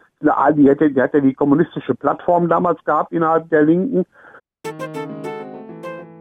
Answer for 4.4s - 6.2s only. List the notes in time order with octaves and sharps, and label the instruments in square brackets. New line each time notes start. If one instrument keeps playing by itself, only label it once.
[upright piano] D#3 [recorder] A4
[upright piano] D#3 [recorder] C5
[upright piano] C#3 [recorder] A4
[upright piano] G#3
[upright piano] F#4 [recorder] A4
[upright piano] C4
A3
E3
[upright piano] E3 [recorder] C5
[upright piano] E3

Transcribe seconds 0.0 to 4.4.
eine, die hätte, die hatte die kommunistische Plattform damals gehabt innerhalb der Linken.